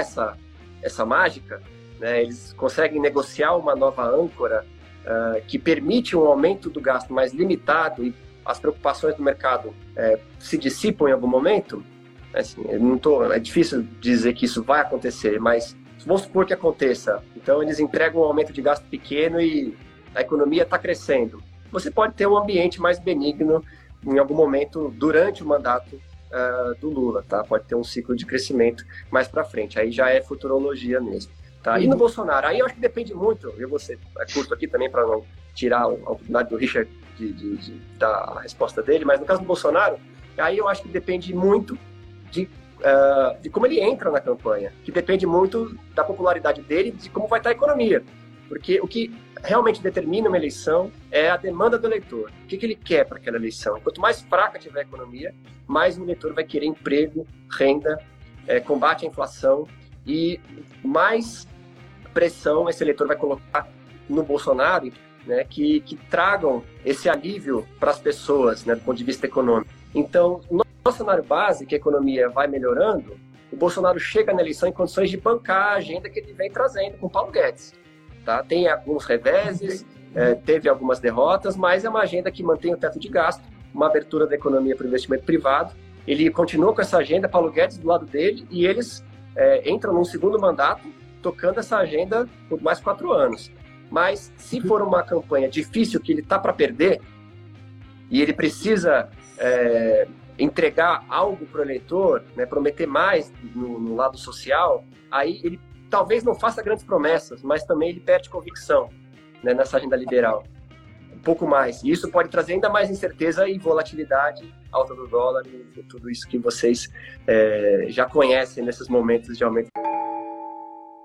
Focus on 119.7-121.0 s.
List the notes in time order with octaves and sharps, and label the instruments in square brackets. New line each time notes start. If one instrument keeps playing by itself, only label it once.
[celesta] E4 A4 D5 G#5
A5
G#5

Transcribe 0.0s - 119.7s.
essa, essa mágica, né, eles conseguem negociar uma nova âncora uh, que permite um aumento do gasto mais limitado e as preocupações do mercado é, se dissipam em algum momento, assim, não tô, é difícil dizer que isso vai acontecer, mas vamos supor que aconteça. Então eles entregam um aumento de gasto pequeno e a economia está crescendo. Você pode ter um ambiente mais benigno em algum momento durante o mandato uh, do Lula, tá? Pode ter um ciclo de crescimento mais para frente. Aí já é futurologia mesmo. Tá? E no. Bolsonaro, aí eu acho que depende muito, eu vou ser curto aqui também para não tirar a oportunidade do Richard de, de, de, dar a resposta dele, mas no caso do Bolsonaro, aí eu acho que depende muito de, uh, de como ele entra na campanha, que depende muito da popularidade dele de como vai estar a economia. Porque o que realmente determina uma eleição é a demanda do eleitor. O que, que ele quer para aquela eleição? Quanto mais fraca tiver a economia, mais o eleitor vai querer emprego, renda, é, combate à inflação e mais pressão esse eleitor vai colocar no Bolsonaro, né, que, que tragam esse alívio para as pessoas, né, do ponto de vista econômico. Então, no cenário base, que a economia vai melhorando, o Bolsonaro chega na eleição em condições de bancar a agenda que ele vem trazendo com Paulo Guedes. Tá? Tem alguns reveses, é, teve algumas derrotas, mas é uma agenda que mantém o teto de gasto, uma abertura da economia para o investimento privado. Ele continua com essa agenda, Paulo Guedes do lado dele, e eles é, entram num segundo mandato tocando essa agenda por mais quatro anos. Mas se for uma campanha difícil que ele está para perder e ele precisa é, entregar algo para o eleitor, né, prometer mais no, no, lado social, aí ele talvez não faça grandes promessas, mas também ele perde convicção né, nessa agenda liberal. Um pouco mais. E isso pode trazer ainda mais incerteza e volatilidade, alta do dólar e tudo isso que vocês é, já conhecem nesses momentos de aumento